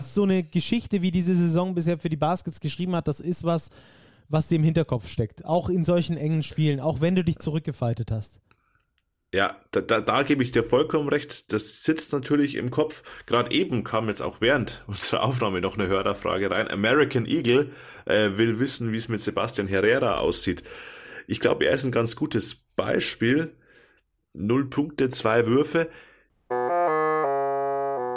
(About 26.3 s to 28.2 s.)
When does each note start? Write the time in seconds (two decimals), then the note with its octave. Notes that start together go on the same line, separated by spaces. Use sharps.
26.51 B2
26.69 F3
26.88 D#3
27.25 C#3
27.98 B2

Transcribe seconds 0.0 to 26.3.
so eine Geschichte, wie diese Saison bisher für die Baskets geschrieben hat, das ist was, was dir im Hinterkopf steckt. Auch in solchen engen Spielen, auch wenn du dich zurückgefaltet hast. Ja, da, da, da gebe ich dir vollkommen recht. Das sitzt natürlich im Kopf. Gerade eben kam jetzt auch während unserer Aufnahme noch eine Hörerfrage rein. American Eagle äh, will wissen, wie es mit Sebastian Herrera aussieht. ich glaube, er ist ein ganz gutes Beispiel. Null Punkte, zwei Würfe.